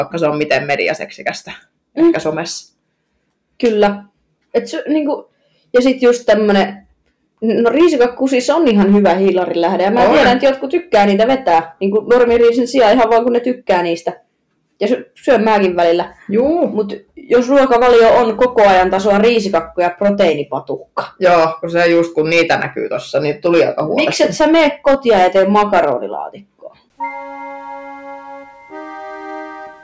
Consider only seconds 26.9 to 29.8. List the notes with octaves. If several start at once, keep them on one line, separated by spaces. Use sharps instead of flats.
C#4 A#5 C7
D#4 G4